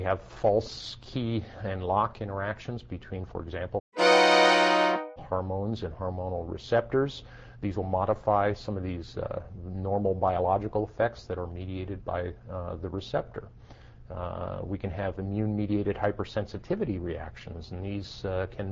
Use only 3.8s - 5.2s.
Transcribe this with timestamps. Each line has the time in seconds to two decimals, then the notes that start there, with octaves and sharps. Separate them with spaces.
3.99 F#3 D#4 F4 B4 D#5 F#5 G5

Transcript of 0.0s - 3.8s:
have false key and lock interactions between, for example,